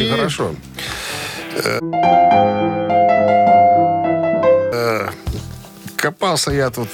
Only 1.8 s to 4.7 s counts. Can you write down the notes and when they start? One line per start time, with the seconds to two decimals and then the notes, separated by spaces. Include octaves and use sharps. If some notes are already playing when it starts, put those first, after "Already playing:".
Already playing: E3
1.93 F5
2.03 F2 G5
2.12 F5
2.31 G#2 G5
2.60 E3
2.89 G#2 F5
3.09 E5
3.17 G#2
3.28 F5
3.47 G2 F5
3.76 E3
4.04 E3 E5
4.23 E5
4.33 G2
4.43 C5